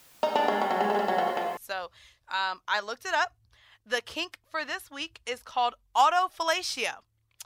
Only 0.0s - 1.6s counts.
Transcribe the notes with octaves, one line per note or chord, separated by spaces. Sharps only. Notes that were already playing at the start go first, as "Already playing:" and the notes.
D#4
D4
G#3
G3
F#3
G#3
A3
G#3
G3
F#3
F3
F#3
F3